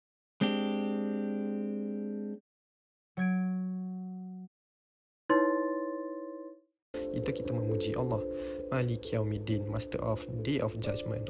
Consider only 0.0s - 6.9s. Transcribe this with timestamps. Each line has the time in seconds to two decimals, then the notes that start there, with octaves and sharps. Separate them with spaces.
0.41 G#3 C4 D4 G4
3.17 F#3 G#6 D7
5.30 D#4 E4 B4 C#5 C6 A6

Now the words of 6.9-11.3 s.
Itu kita memuji Allah. Malik Yaumiddin Master of Day of Judgment.